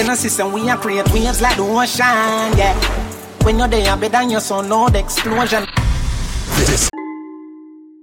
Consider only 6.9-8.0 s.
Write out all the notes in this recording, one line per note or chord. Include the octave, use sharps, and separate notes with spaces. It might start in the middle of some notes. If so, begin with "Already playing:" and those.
D#4 F#4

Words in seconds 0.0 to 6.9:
know, system we are create waves like the ocean, yeah. When you're there, better than your son, no explosion. This